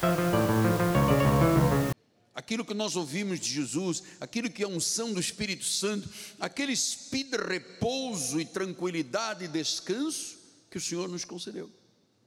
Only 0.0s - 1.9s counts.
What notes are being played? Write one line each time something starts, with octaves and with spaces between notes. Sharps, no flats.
F3 E5
F3
A2 D5
A2
F3
F3
C#2 C#5
C#3 D5
C#2 C#5
E3
C#2
C#3